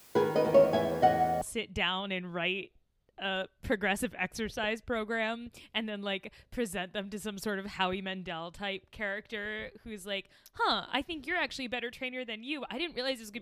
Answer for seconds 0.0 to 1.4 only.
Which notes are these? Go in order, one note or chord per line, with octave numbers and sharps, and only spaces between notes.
D#3 G#4 B4
B4 D#5
E2
C#5 E5
E2 E5 G#5
E2 D#5 F#5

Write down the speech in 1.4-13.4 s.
sit down and write a progressive exercise program and then like present them to some sort of Howie Mandel type character who's like, "Huh, I think you're actually a better trainer than you. I didn't realize it was gonna